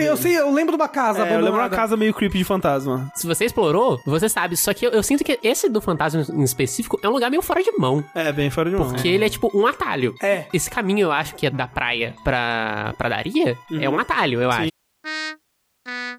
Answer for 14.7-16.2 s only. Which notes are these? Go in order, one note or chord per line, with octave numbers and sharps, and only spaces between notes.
D#4
B3